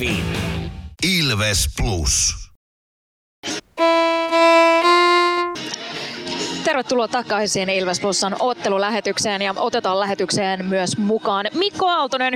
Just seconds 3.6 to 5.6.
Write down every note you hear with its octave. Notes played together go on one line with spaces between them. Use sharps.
E4
E4
F4